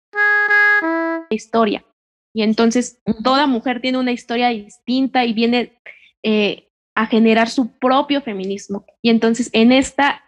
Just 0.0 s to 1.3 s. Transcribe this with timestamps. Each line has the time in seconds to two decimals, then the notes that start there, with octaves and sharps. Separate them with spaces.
0.16 G#4
0.48 G#4
0.82 E4